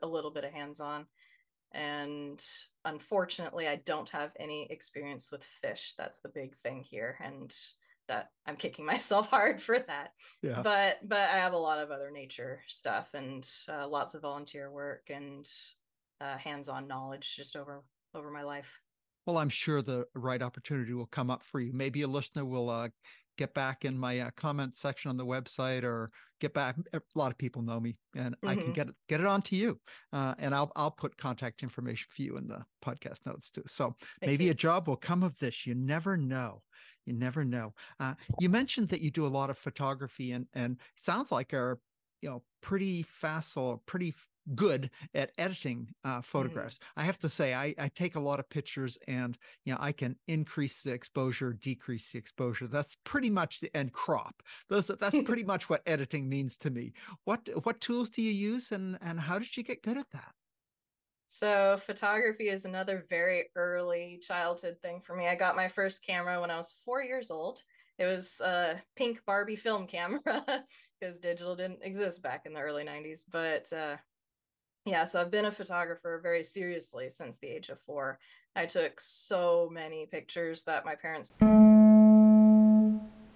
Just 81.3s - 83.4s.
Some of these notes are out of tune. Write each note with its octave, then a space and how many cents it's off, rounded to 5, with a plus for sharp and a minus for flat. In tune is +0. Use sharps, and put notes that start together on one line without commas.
A3 -35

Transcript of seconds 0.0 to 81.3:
a little bit of hands on. And unfortunately, I don't have any experience with fish. That's the big thing here. And that I'm kicking myself hard for that. Yeah. But but I have a lot of other nature stuff and uh, lots of volunteer work and uh, hands-on knowledge just over over my life. Well, I'm sure the right opportunity will come up for you. Maybe a listener will uh, get back in my uh, comment section on the website or get back. A lot of people know me, and mm-hmm. I can mm-hmm. get it get it on to you, uh, and I'll I'll put contact information for you in the podcast notes too. So Thank maybe you. a job will come of this. You never know. You never know. Uh, you mentioned that you do a lot of photography, and and sounds like are you know pretty facile, pretty good at editing uh, mm-hmm. photographs. Mm. I have to say, I, I take a lot of pictures, and you know, I can increase the exposure, decrease the exposure. That's pretty much the end crop. Those that's pretty much what editing means to me. What what tools do you use, and and how did you get good at that? So, photography is another very early childhood thing for me. I got my first camera when I was four years old. It was a pink Barbie film camera because digital didn't exist back in the early 90s. But uh, yeah, so I've been a photographer very seriously since the age of four. I took so many pictures that my parents